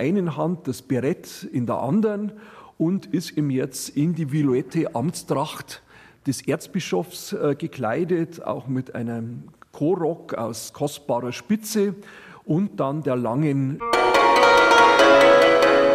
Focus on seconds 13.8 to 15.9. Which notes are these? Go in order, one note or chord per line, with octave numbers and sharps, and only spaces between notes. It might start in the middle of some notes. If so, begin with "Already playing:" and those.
Already playing: A#3
B2 A#4
C#3 A#4
B3
A#4
E3
A#4
C#3
C#3 E4
B3
E3
C#3